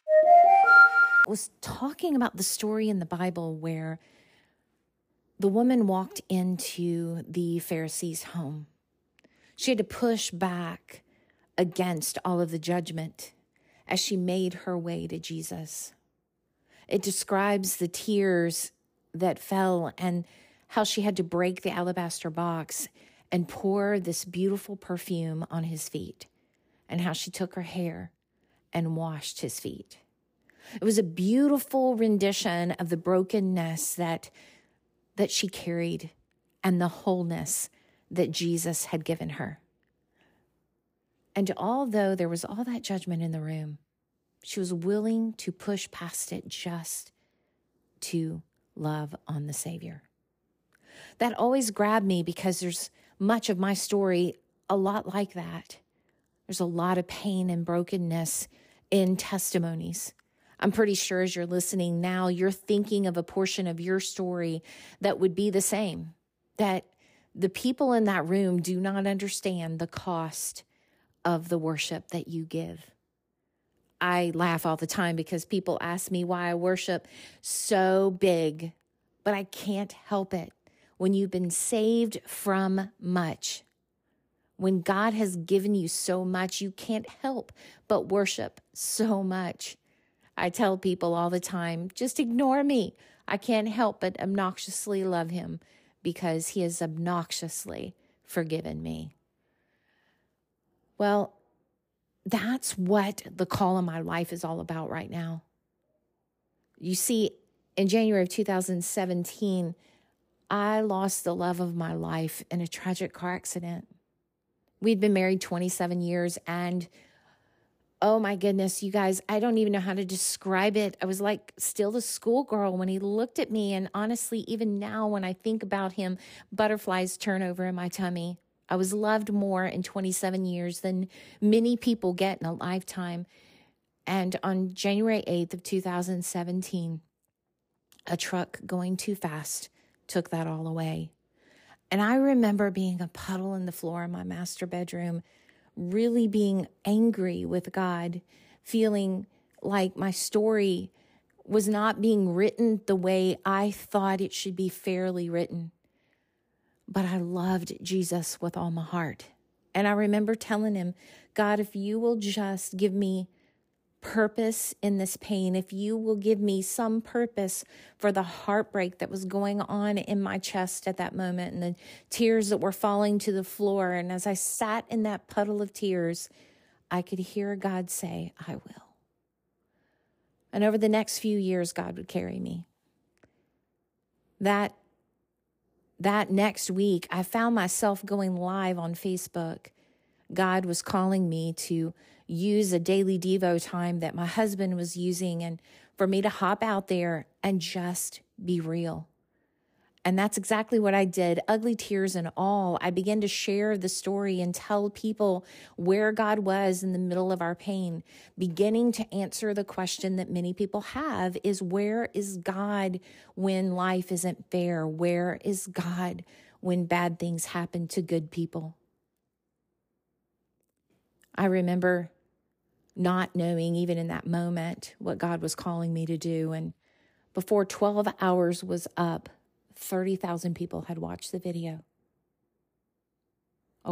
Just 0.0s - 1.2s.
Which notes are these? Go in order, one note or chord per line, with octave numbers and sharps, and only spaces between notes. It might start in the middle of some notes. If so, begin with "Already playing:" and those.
D#5
F5
G5
F6
F6